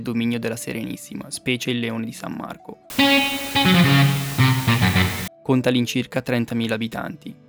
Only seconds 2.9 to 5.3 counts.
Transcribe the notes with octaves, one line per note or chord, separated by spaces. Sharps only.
C#4
C#4
F#3
F3
C#3
C3
A#2
F#2
F#2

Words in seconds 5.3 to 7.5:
Conta all'incirca 30.000 abitanti.